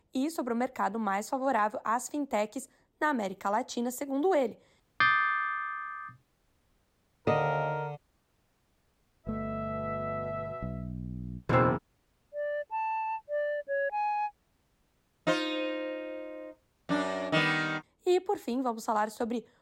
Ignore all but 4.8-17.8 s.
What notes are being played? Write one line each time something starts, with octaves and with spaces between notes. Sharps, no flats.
D6 D#6 G6 A6 C7
D#2 D3 A#4 D#5
G1 B2 A3 E5
B1
F#1 E2 B2 E3 F#3 C4 E6
D5
A5
D5
C#5
G#5
D#4 F4 C5
F#2 D4
D#3 G3 B3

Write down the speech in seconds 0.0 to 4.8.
e sobre o mercado mais favorável às fintechs na América Latina, segundo ele.